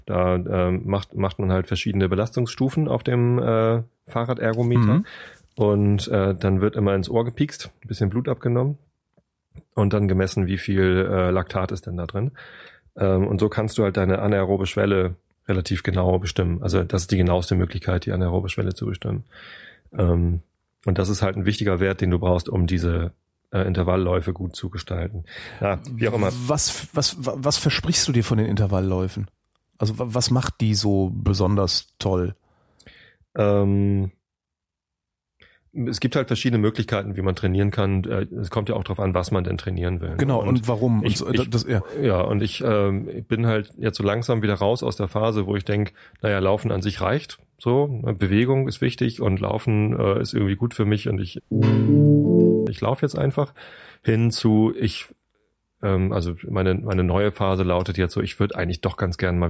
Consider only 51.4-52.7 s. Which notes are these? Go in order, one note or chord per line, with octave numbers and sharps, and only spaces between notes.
A2 C3
D3 D4
F3 A3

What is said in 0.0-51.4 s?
Da äh, macht, macht man halt verschiedene Belastungsstufen auf dem äh, Fahrradergometer. Mhm. Und äh, dann wird immer ins Ohr gepiekst, ein bisschen Blut abgenommen und dann gemessen, wie viel äh, Laktat ist denn da drin. Ähm, und so kannst du halt deine anaerobe Schwelle relativ genau bestimmen. Also das ist die genaueste Möglichkeit, die anaerobe Schwelle zu bestimmen. Ähm, und das ist halt ein wichtiger Wert, den du brauchst, um diese äh, Intervallläufe gut zu gestalten. Ja, wie auch immer. Was, was, wa- was versprichst du dir von den Intervallläufen? Also wa- was macht die so besonders toll? Ähm, es gibt halt verschiedene Möglichkeiten, wie man trainieren kann. Äh, Es kommt ja auch darauf an, was man denn trainieren will. Genau, und, warum? ich- und so, ich- das, ja. Ja, und ich ähm, bin halt jetzt so langsam wieder raus aus der Phase, wo ich denke, naja, Laufen an sich reicht. So, ne, Bewegung ist wichtig und Laufen äh, ist irgendwie gut für mich und ich,